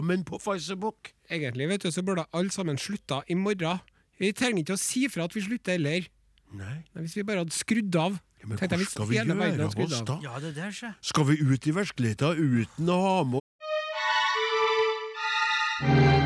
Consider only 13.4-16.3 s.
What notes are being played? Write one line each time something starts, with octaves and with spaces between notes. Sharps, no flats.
D#5
A5 B5 C#6 F#6 A#6
A4 B5 D6
A5 D#6 F6 A#6 B6
D#2 C#3 G4 G5 C7